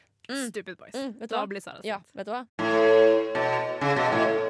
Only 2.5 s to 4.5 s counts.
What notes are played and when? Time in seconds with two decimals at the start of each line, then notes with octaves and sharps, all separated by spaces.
2.59 A2
3.35 B2
3.81 C#3
3.96 B2
4.12 A2